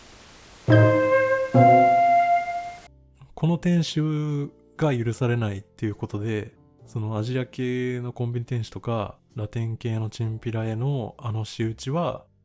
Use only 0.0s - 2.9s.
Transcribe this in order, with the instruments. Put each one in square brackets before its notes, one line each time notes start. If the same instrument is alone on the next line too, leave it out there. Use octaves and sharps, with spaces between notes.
[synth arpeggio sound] A2 D#4 G6 [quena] C5
[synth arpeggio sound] B2 C4 [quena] F5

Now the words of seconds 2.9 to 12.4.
この店主が許されないっていうことで、そのアジア系のコンビニ店主とか、ラテン系のチンピラへのあの仕打ちは